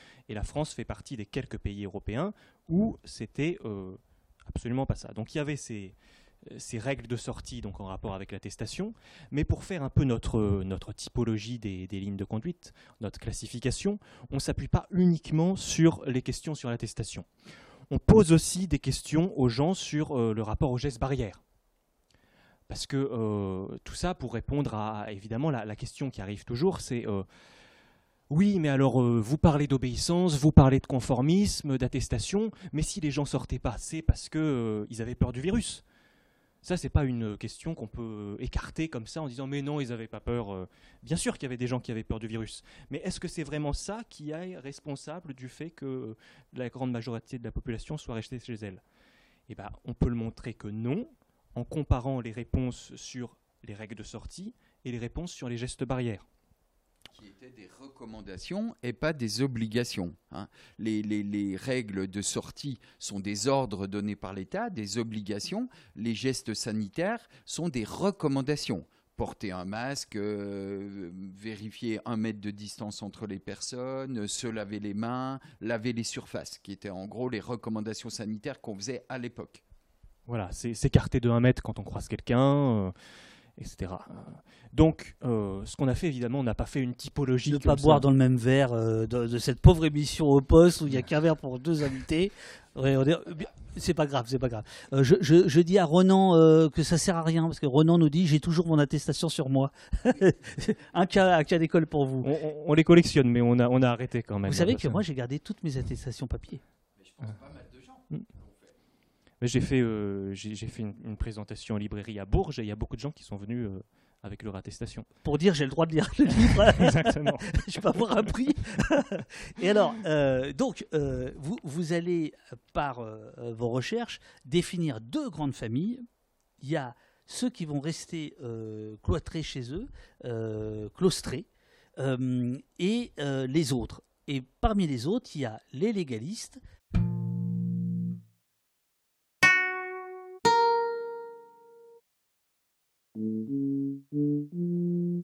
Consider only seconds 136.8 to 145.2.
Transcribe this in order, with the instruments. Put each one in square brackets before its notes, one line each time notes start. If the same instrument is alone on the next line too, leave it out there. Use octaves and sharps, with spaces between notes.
[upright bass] A#2 F3
[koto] F#4
[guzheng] A#4
[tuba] A2
C#3
D3
F3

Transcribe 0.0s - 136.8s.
Et la France fait partie des quelques pays européens où c'était euh, absolument pas ça. Donc il y avait ces, ces règles de sortie donc en rapport avec l'attestation, mais pour faire un peu notre, typologie des, lignes de conduite, notre classification, on ne s'appuie pas uniquement sur les questions sur l'attestation. On pose aussi des questions aux gens sur euh, le rapport aux gestes barrières. Parce que euh, tout ça pour répondre à, évidemment, la, question qui arrive toujours, c'est euh, oui, mais alors vous parlez d'obéissance, vous parlez de conformisme, d'attestation, mais si les gens sortaient pas, c'est parce que euh, ils avaient peur du virus. Ça, c'est pas une question qu'on peut écarter comme ça en disant mais non, ils n'avaient pas peur. euh. Bien sûr qu'il y avait des gens qui avaient peur du virus, mais est-ce que c'est vraiment ça qui est responsable du fait que euh, la grande majorité de la population soit restée chez elle? Eh ben, on peut le montrer que non, en comparant les réponses sur les règles de sortie et les réponses sur les gestes barrières. Qui étaient des recommandations et pas des obligations. hein. Les, les- les règles de sortie sont des ordres donnés par l'État, des obligations. Les gestes sanitaires sont des recommandations. Porter un masque, euh, vérifier un mètre de distance entre les personnes, se laver les mains, laver les surfaces, qui étaient en gros les recommandations sanitaires qu'on faisait à l'époque. Voilà, c'est s'écarter de 1 mètre quand on croise quelqu'un, euh, etc. Donc, euh, ce qu'on a fait, évidemment, on n'a pas fait une typologie. Ne pas ça. boire dans le même verre euh, de, de cette pauvre émission au poste où il n'y a qu'un verre pour deux invités. Ouais, euh, c'est pas grave, c'est pas grave. Euh, je, je- je dis à Renan euh, que ça sert à rien parce que Renan nous dit j'ai toujours mon attestation sur moi. un cas, un cas d'école pour vous. On, on- on les collectionne, mais on a, on a arrêté quand même. Vous savez que moi j'ai gardé toutes mes attestations papier. Mais je pense pas mal de gens. Mais J'ai fait, euh, j'ai fait une, une présentation en librairie à Bourges et il y a beaucoup de gens qui sont venus euh, avec leur attestation. Pour dire j'ai le droit de lire le livre. Exactement. je peux avoir un prix. Et alors, euh, donc, vous, vous allez, par vos recherches, définir deux grandes familles. Il y a ceux qui vont rester cloîtrés chez eux, claustrés, euh, et les autres. Et parmi les autres, il y a les légalistes.